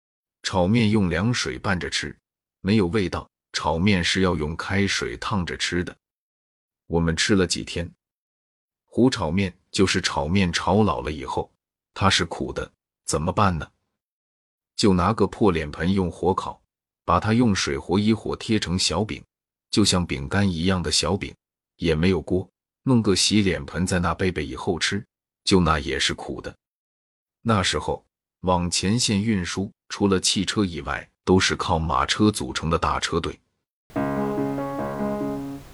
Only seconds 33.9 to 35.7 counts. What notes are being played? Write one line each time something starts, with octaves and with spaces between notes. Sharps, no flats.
C#2
G#3
C#3
C#4
C#2
G#3
C#3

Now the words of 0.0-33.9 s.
炒面用凉水拌着吃，没有味道。炒面是要用开水烫着吃的。我们吃了几天，胡炒面就是炒面炒老了以后，它是苦的，怎么办呢？就拿个破脸盆用火烤。把它用水和一火贴成小饼，就像饼干一样的小饼，也没有锅，弄个洗脸盆在那备备以后吃，就那也是苦的。那时候往前线运输，除了汽车以外，都是靠马车组成的大车队。